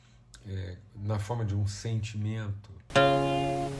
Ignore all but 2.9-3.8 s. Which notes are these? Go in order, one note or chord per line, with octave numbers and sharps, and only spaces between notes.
C#3 F4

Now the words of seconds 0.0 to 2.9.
é, na forma de um sentimento,